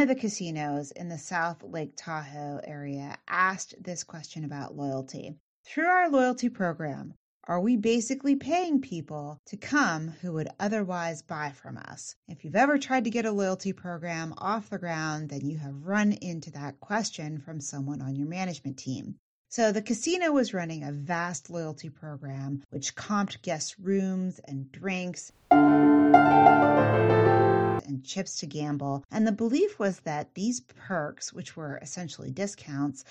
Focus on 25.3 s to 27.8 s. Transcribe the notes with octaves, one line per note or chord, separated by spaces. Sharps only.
D3 F5
A3
D3
A3
D3 F5
A5
A3 G5
D3 F5
A3 D5
A2 C5
F3 A3 C5
A2 A4
F3 G4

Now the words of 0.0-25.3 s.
of the casinos in the South Lake Tahoe area asked this question about loyalty. Through our loyalty program, Are we basically paying people to come who would otherwise buy from us? If you've ever tried to get a loyalty program off the ground, then you have run into that question from someone on your management team. So the casino was running a vast loyalty program which comped guest rooms and drinks